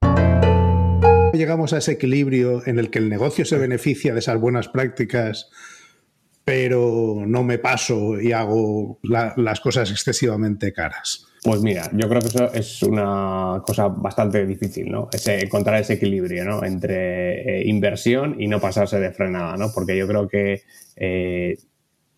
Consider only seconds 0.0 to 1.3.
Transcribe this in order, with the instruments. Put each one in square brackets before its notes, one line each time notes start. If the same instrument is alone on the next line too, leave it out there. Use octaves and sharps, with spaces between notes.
[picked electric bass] F2 B2 [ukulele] C#4 D5
[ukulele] E4 C5 D#5
A4 B4 D5
A#4 G#5